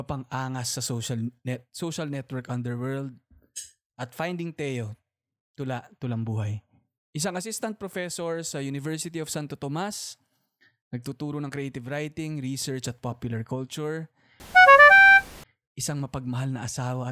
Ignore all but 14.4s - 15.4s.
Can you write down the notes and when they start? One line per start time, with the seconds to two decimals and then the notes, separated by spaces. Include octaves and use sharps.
14.56 F#5
14.67 C#5
14.79 D5
14.90 G5